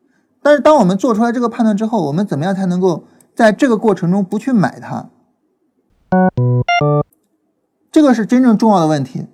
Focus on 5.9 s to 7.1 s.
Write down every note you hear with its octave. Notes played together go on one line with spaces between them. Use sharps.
F#3
B2
F5
D3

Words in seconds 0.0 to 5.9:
但是，当我们做出来这个判断之后，我们怎么样才能够在这个过程中不去买它？